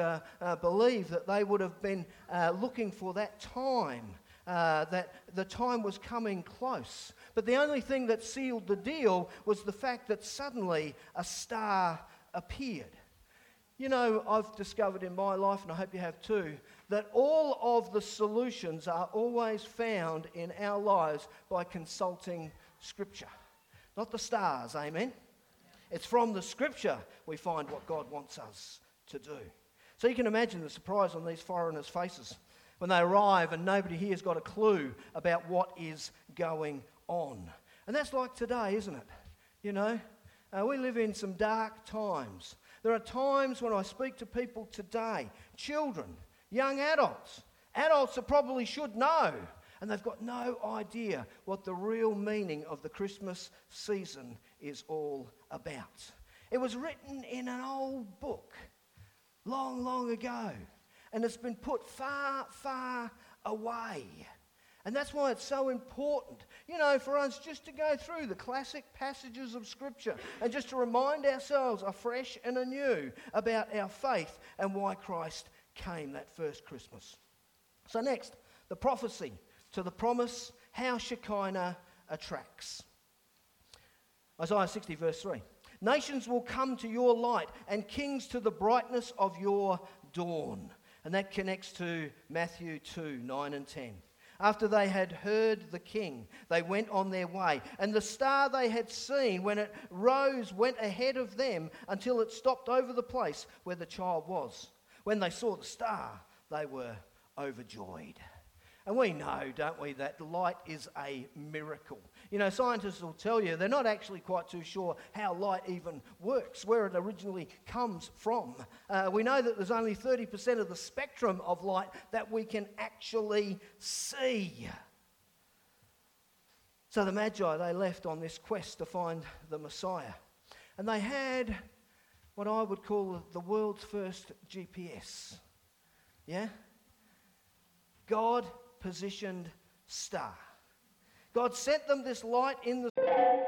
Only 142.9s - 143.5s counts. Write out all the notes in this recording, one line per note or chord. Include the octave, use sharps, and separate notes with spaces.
B4 C5 F5 F#5 G#5